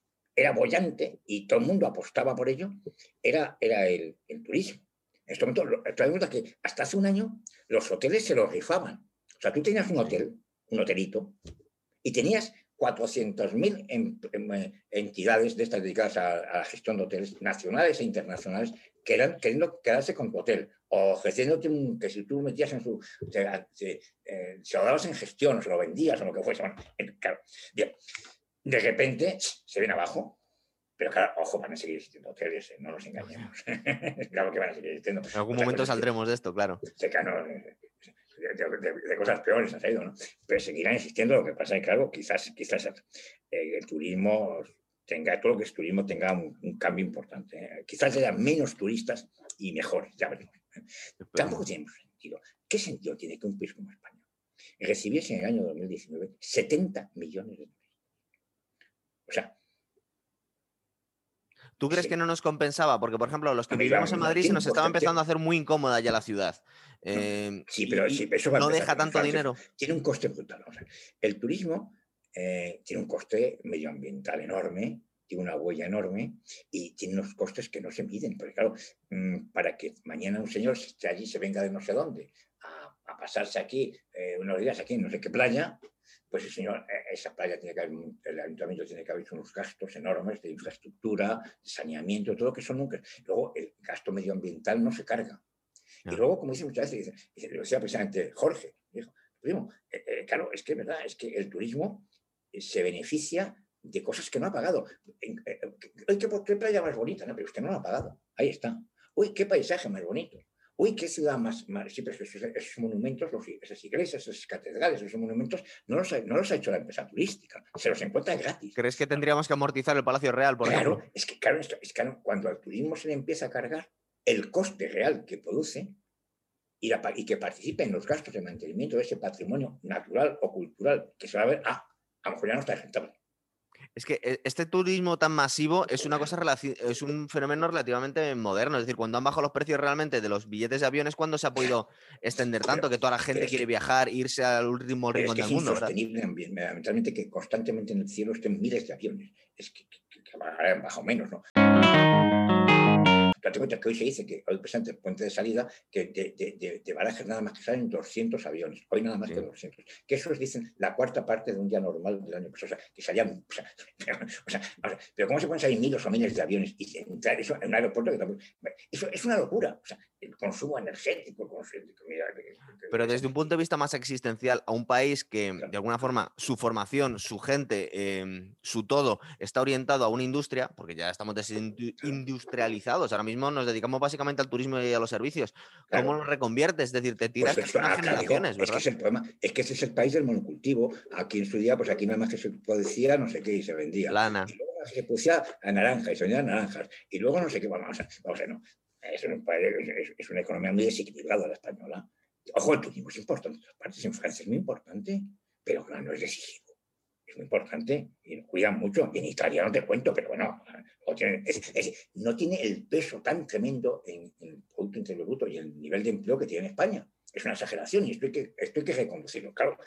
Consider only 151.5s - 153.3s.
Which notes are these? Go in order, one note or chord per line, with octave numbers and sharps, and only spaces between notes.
G#2 C#4
F#3
E4
D#3 D#4
G#2
G#2
F#3
D#3 G#4
G#2
F#2 A#4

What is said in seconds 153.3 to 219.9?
Cuenta que hoy se dice que hoy presente el puente de salida que de, de, de, barajes nada más que salen 200 aviones. Hoy nada más que 200. Que eso es, dicen, la cuarta parte de un día normal del año. Pues, o sea, que salían. O sea, o sea, pero ¿cómo se pueden salir miles o miles de aviones y entrar eso en un aeropuerto que tampoco. Eso es una locura. O sea, el consumo energético, el consumo, Pero desde un punto de vista más existencial, a un país que de alguna forma su formación, su gente, em, su todo está orientado a una industria, porque ya estamos desindustrializados, ahora mismo nos dedicamos básicamente al turismo y a los servicios. ¿Cómo lo reconviertes? Es decir, te tiras pues generaciones, ¿verdad? Es que, es el problema, es que ese es el país del monocultivo. Aquí en su día, pues aquí nada más que se producía no sé qué y se vendía. Lana. Y luego se producía a naranja y se vendía naranjas. Y luego no sé qué, vamos a, vamos a no. Es, un, es, es una economía muy desequilibrada la española. Ojo, el turismo es importante partes. En Francia es muy importante, pero claro, no es decisivo es muy importante y lo cuidan mucho. En Italia no te cuento, pero bueno, no tiene el peso tan tremendo en, el Producto Interior Bruto y el nivel de empleo que tiene en España es una exageración y esto hay que, esto hay que reconducirlo. Claro,